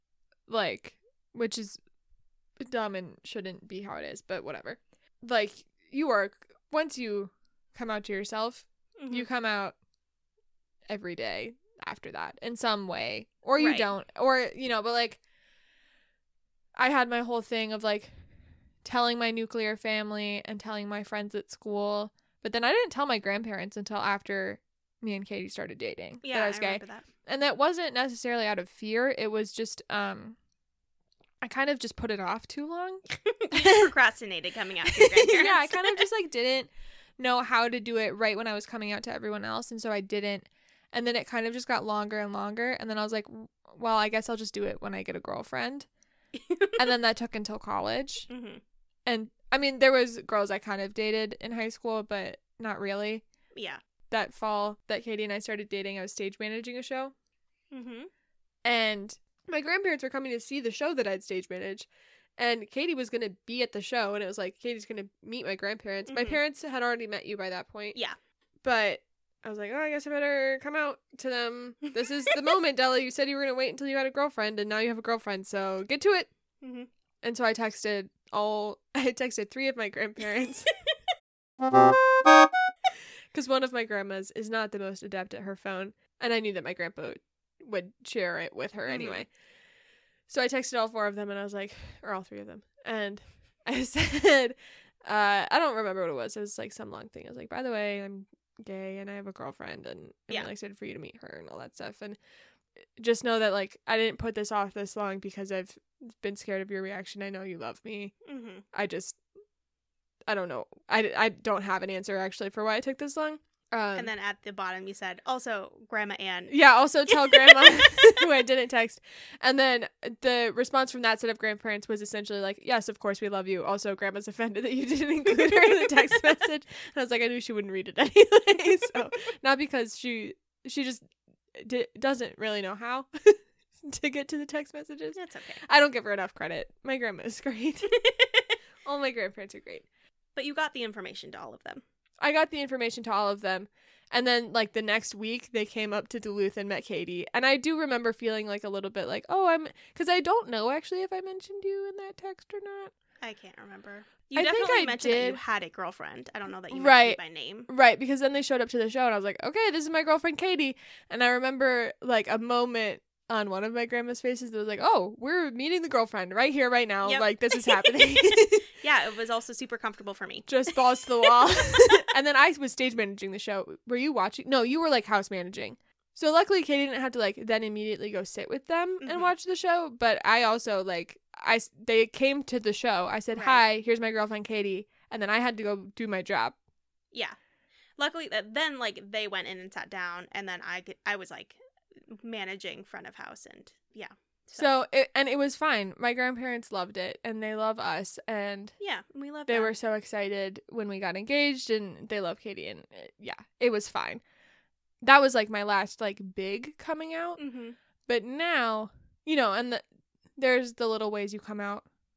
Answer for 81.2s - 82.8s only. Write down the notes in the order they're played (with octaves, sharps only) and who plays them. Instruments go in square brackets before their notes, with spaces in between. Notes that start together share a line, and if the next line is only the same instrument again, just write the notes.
[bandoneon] C4
B2 C4 G4
C5
D#4 C#5 G5 C#6 D#6
F#5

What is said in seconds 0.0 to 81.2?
like which is dumb and shouldn't be how it is, but whatever. Like you are once you come out to yourself, Mhm. you come out every day after that in some way or you Right. don't or you know but like i had my whole thing of like telling my nuclear family and telling my friends at school but then i didn't tell my grandparents until after me and katie started dating yeah, that i I was gay remember that. and that wasn't necessarily out of fear it was just um i kind of just put it off too long you procrastinated coming out to your grandparents. yeah, I kind of just like didn't know how to do it right when I was coming out to everyone else, and so I didn't. And then it kind of just got longer and longer, and then I was like, well, I guess I'll just do it when I get a girlfriend. and then that took until college, hmm and I mean, there was girls I kind of dated in high school, but not really. Yeah. That fall that Katie and I started dating, I was stage managing a show, Mm-hmm. and my grandparents were coming to see the show that I'd stage manage. And Katie was going to be at the show, and it was like, Katie's going to meet my grandparents. My Mhm. parents had already met you by that point. Yeah. But I was like, oh, I guess I better come out to them. This is the moment, Della. You said you were going to wait until you had a girlfriend, and now you have a girlfriend, so get to it. hmm And so I texted all, I texted three of my grandparents